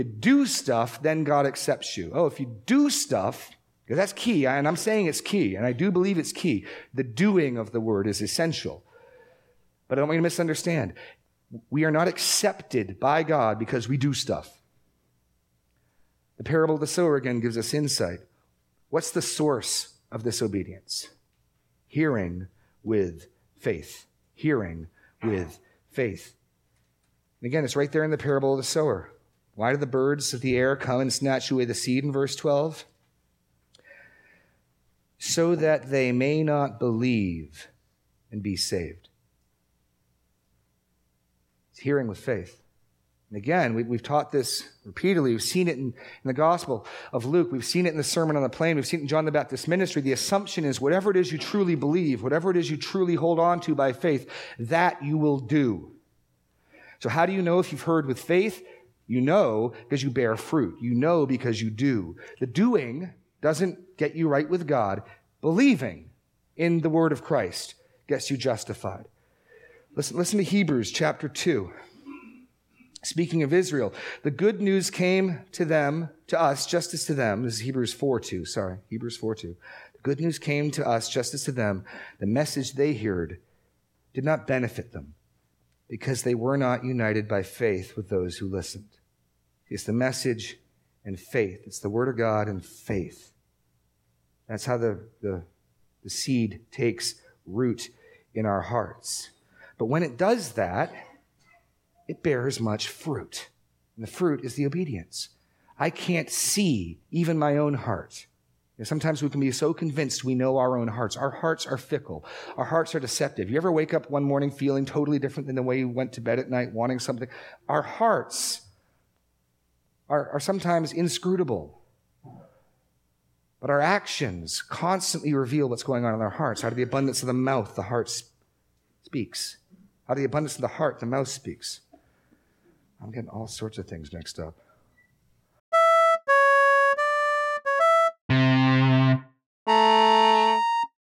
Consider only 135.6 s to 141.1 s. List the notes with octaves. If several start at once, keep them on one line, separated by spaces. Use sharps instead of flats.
E5
C#5
D5
C#5
E5
C3
A3 A#5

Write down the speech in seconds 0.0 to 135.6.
do stuff, then God accepts you. Oh, if you do stuff, because that's key, and I'm saying it's key, and I do believe it's key. The doing of the word is essential. But I don't want you to misunderstand. We are not accepted by God because we do stuff. The parable of the sower again gives us insight. What's the source of this obedience? Hearing with faith. Hearing with faith. And again, it's right there in the parable of the sower. Why do the birds of the air come and snatch away the seed in verse 12? So that they may not believe and be saved. It's hearing with faith. And again, we, have taught this repeatedly. We've seen it in, in, the Gospel of Luke. We've seen it in the Sermon on the Plain. We've seen it in John the Baptist ministry. The assumption is whatever it is you truly believe, whatever it is you truly hold on to by faith, that you will do. So how do you know if you've heard with faith? You know because you bear fruit. You know because you do. The doing doesn't get you right with God. Believing in the word of Christ gets you justified. Listen, listen to Hebrews chapter 2. Speaking of Israel, the good news came to them, to us, just as to them. This is Hebrews 4 2, sorry, Hebrews 4 2. The good news came to us just as to them. The message they heard did not benefit them because they were not united by faith with those who listened. It's the message and faith. It's the word of God and faith. That's how the, the, the seed takes root in our hearts. But when it does that, it bears much fruit. And the fruit is the obedience. I can't see even my own heart. Know, sometimes we can be so convinced we know our own hearts. Our hearts are fickle. Our hearts are deceptive. You ever wake up one morning feeling totally different than the way you went to bed at night, wanting something? Our hearts are, are sometimes inscrutable. But our actions constantly reveal what's going on in our hearts. Out of the abundance of the mouth, the heart speaks. Out of the abundance of the heart, the mouth speaks. I'm getting all sorts of things mixed up.